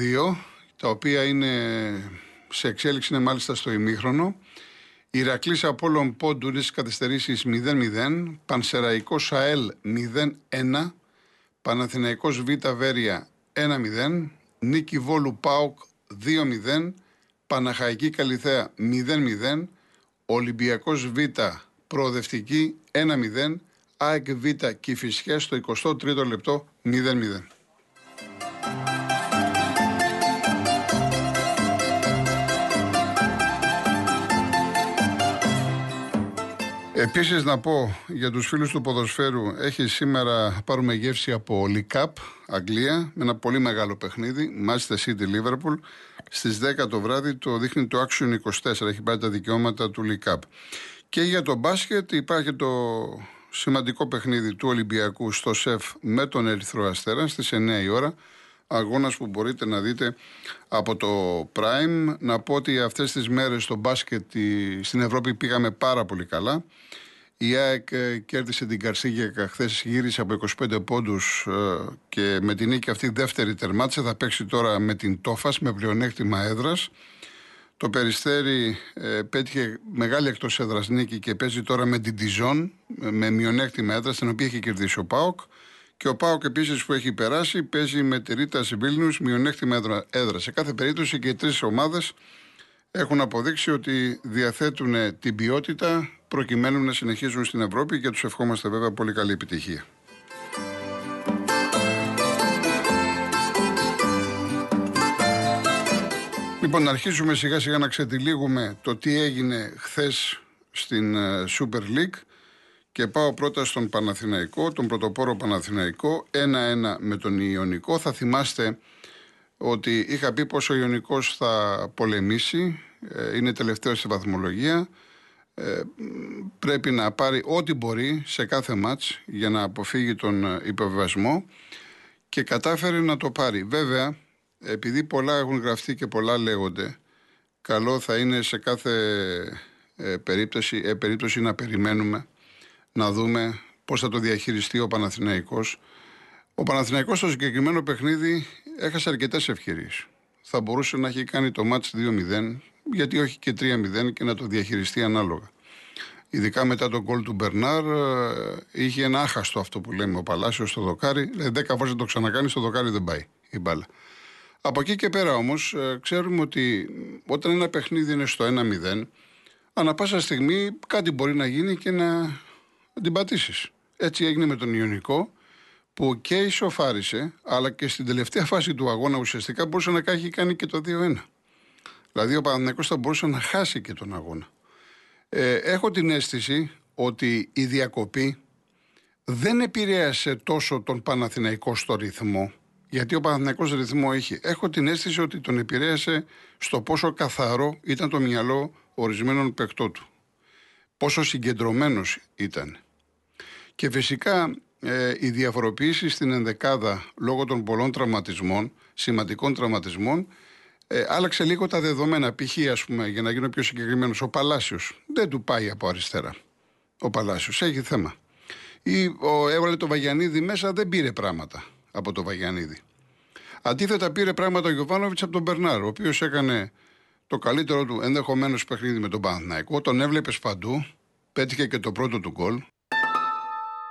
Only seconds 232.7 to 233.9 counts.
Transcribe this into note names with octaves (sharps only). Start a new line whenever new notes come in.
A5
E6
D#6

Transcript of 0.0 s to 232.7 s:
2, τα οποία είναι σε εξέλιξη, είναι μάλιστα στο ημίχρονο. Ηρακλής Απόλλων Πόντου είναι καθυστερήσεις 0-0, Πανσεραϊκός ΑΕΛ 0-1, Παναθηναϊκός Β Βέρεια 1-0, Νίκη Βόλου ΠΑΟΚ 2-0, Παναχαϊκή Καλυθέα 0-0, Ολυμπιακός Β Προοδευτική 1-0, ΑΕΚ Β Κηφισιές στο 23ο λεπτό 0-0. Επίσης, να πω για τους φίλους του ποδοσφαίρου, έχει σήμερα πάρουμε γεύση από Λικάπ, Αγγλία, με ένα πολύ μεγάλο παιχνίδι. Manchester City Liverpool. Στις 10 το βράδυ το δείχνει το Action 24. Έχει πάρει τα δικαιώματα του Λικάπ. Και για το μπάσκετ υπάρχει το σημαντικό παιχνίδι του Ολυμπιακού στο ΣΕΦ με τον Ερυθρό Αστέρα στις 9 η ώρα αγώνας που μπορείτε να δείτε από το Prime. Να πω ότι αυτές τις μέρες στο μπάσκετ στην Ευρώπη πήγαμε πάρα πολύ καλά. Η ΑΕΚ ε, κέρδισε την Καρσίγια χθες, γύρισε από 25 πόντους ε, και με την νίκη αυτή δεύτερη τερμάτισε. Θα παίξει τώρα με την Τόφας με πλεονέκτημα έδρας. Το Περιστέρι ε, πέτυχε μεγάλη εκτός έδρας νίκη και παίζει τώρα με την Τιζόν με μειονέκτημα έδρας, την οποία έχει κερδίσει ο Πάοκ. Και ο Πάοκ επίσης που έχει περάσει παίζει με τη Ρίτα Σιμπίλνιους μειονέκτημα έδρα. Σε κάθε περίπτωση και οι τρεις ομάδες έχουν αποδείξει ότι διαθέτουν την ποιότητα προκειμένου να συνεχίζουν στην Ευρώπη και τους ευχόμαστε βέβαια πολύ καλή επιτυχία. Λοιπόν, να αρχίσουμε σιγά σιγά να ξετυλίγουμε το τι έγινε χθες στην ε, Super League. Και πάω πρώτα στον Παναθηναϊκό, τον πρωτοπόρο Παναθηναϊκό, 1-1 με τον Ιωνικό. Θα θυμάστε ότι είχα πει πως ο Ιωνικός θα πολεμήσει, ε, είναι τελευταίο στη βαθμολογία, ε, πρέπει να πάρει ό,τι μπορεί σε κάθε μάτς για να αποφύγει τον ε, υποβιβασμό και κατάφερε να το πάρει. Βέβαια, επειδή πολλά έχουν γραφτεί και πολλά λέγονται, καλό θα είναι σε κάθε περίπτωση, περίπτωση να περιμένουμε να δούμε πώς θα το διαχειριστεί ο Παναθηναϊκός. Ο Παναθηναϊκός στο συγκεκριμένο παιχνίδι έχασε αρκετές ευκαιρίες. Θα μπορούσε να έχει κάνει το μάτς 2-0, γιατί όχι και 3-0 και να το διαχειριστεί ανάλογα. Ειδικά μετά τον γκολ του Μπερνάρ, ε, είχε ένα άχαστο αυτό που λέμε ο Παλάσιος στο δοκάρι. Δηλαδή, 10 φορές το ξανακάνει, στο δοκάρι δεν πάει η μπάλα. Από εκεί και πέρα όμως, ε, ξέρουμε ότι όταν ένα παιχνίδι είναι στο 1-0, ανά πάσα στιγμή κάτι μπορεί να γίνει και να την πατήσεις. Έτσι έγινε με τον Ιωνικό που και ισοφάρισε, αλλά και στην τελευταία φάση του αγώνα ουσιαστικά μπορούσε να έχει κάνει και το 2-1. Δηλαδή ο Παναθηναϊκός θα μπορούσε να χάσει και τον αγώνα. Ε, έχω την αίσθηση ότι η διακοπή δεν επηρέασε τόσο τον Παναθηναϊκό στο ρυθμό, γιατί ο Παναθηναϊκός ρυθμό έχει. Έχω την αίσθηση ότι τον επηρέασε στο πόσο καθαρό ήταν το μυαλό ορισμένων παιχτών του. Πόσο συγκεντρωμένος ήταν. Και φυσικά ε, η διαφοροποίηση στην ενδεκάδα λόγω των πολλών τραυματισμών, σημαντικών τραυματισμών, ε, άλλαξε λίγο τα δεδομένα. Π.χ. ας πούμε, για να γίνω πιο συγκεκριμένος, ο Παλάσιος δεν του πάει από αριστερά. Ο Παλάσιος έχει θέμα. Ή ο, έβαλε το Βαγιανίδη μέσα, δεν πήρε πράγματα από το Βαγιανίδη. Αντίθετα, πήρε πράγματα ο Γιωβάνοβιτς από τον Μπερνάρ, ο οποίος έκανε το καλύτερο του ενδεχομένως παιχνίδι με τον Παναθναϊκό. Τον έβλεπες παντού, Πέτυχε και το πρώτο του γκολ.